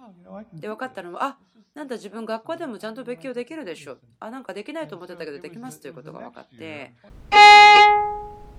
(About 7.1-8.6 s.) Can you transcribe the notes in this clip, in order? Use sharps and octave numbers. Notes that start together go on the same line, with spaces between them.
G#4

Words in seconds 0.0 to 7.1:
で分かったのは、あなんだ自分学校でもちゃんと勉強できるでしょ。あなんかできないと思ってたけどできますということが分かって、